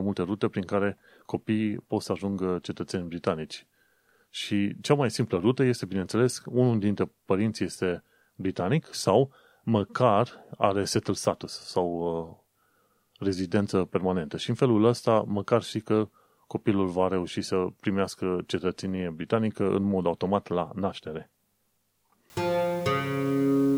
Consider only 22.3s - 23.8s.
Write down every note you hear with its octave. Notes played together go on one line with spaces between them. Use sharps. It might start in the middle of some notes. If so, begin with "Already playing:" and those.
F3
C#3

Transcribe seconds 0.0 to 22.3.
multe rute prin care copiii pot să ajungă cetățeni britanici. Și cea mai simplă rută este, bineînțeles, unul dintre părinți este britanic sau măcar are settled status sau uh, rezidență permanentă. Și în felul ăsta, măcar și că copilul va reuși să primească cetățenie britanică în mod automat la naștere.